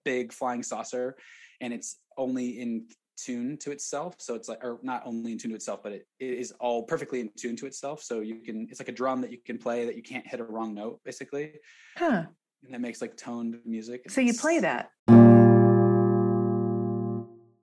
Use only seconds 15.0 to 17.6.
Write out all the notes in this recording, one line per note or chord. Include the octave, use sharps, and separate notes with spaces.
A#2 G3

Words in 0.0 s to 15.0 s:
big flying saucer, and it's only in tune to itself. So it's like, or not only in tune to itself, but it, it is all perfectly in tune to itself. So you can, it's like a drum that you can play that you can't hit a wrong note, basically. Huh. And that makes like toned music. So you play that.